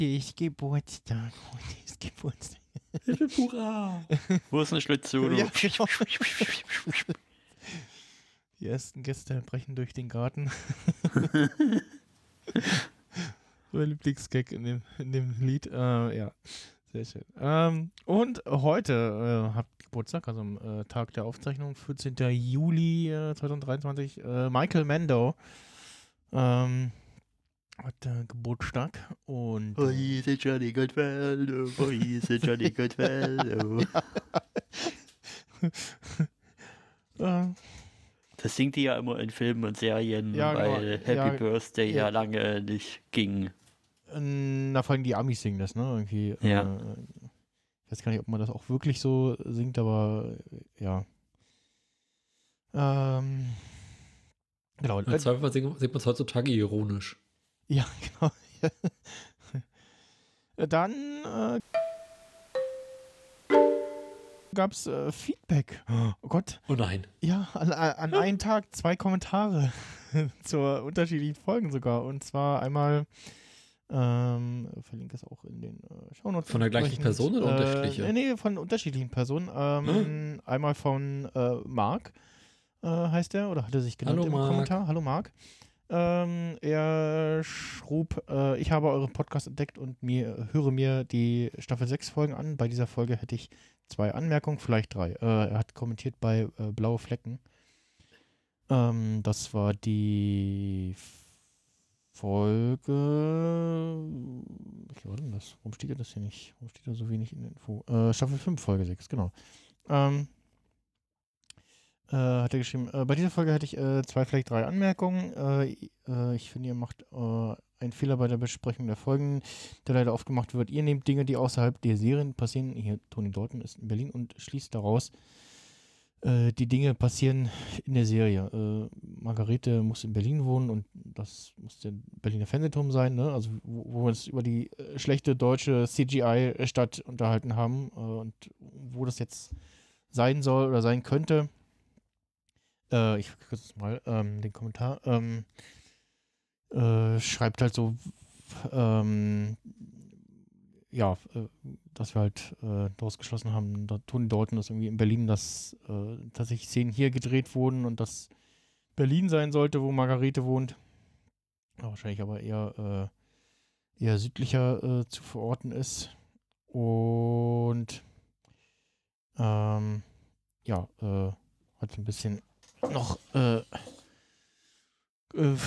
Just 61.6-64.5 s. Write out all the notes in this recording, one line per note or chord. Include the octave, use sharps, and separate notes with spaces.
E5
C5
D4 G4 G#4 A#4 D5 A5